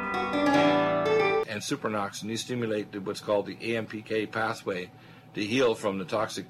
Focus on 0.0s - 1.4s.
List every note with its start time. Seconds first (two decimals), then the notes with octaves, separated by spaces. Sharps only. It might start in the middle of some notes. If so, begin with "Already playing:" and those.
Already playing: F#2 G3 B3
0.14 F#4
0.33 D4
0.46 C#4
0.53 A2 E3 G3 B3 D4
1.05 A4
1.19 G4